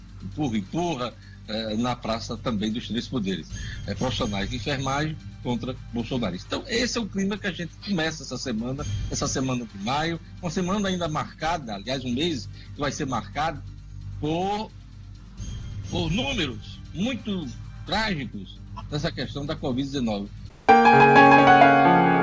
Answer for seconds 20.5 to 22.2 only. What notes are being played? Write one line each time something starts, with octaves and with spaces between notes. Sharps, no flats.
A#3 G5
G#5
C#3
G#5
C#4 G#5
G#5
C#4
F#5
C#4 F5
F3